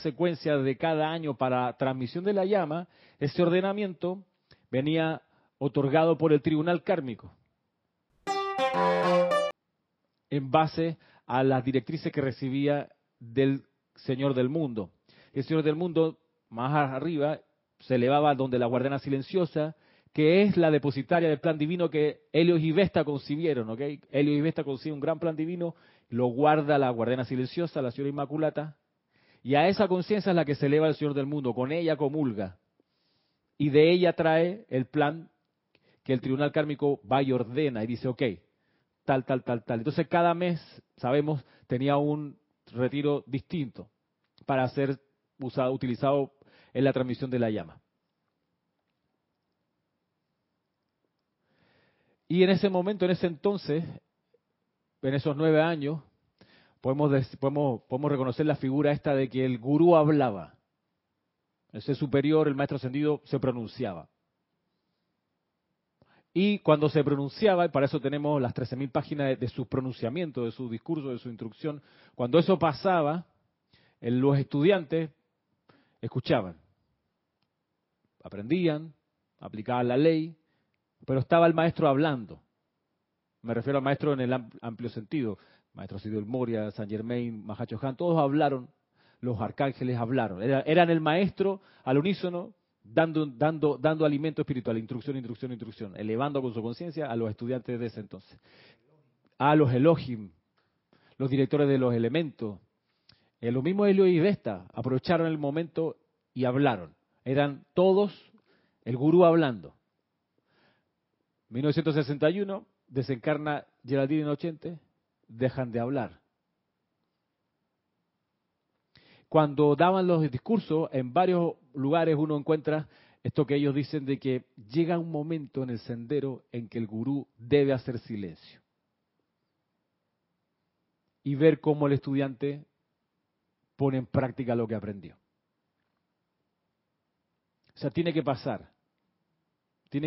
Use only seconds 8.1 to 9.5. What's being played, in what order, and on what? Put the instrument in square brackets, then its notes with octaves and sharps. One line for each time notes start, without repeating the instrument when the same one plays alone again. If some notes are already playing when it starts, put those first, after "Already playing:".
[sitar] G4
C4
F2
F3
D5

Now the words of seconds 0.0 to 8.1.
secuencia de cada año para transmisión de la llama, ese ordenamiento venía otorgado por el tribunal kármico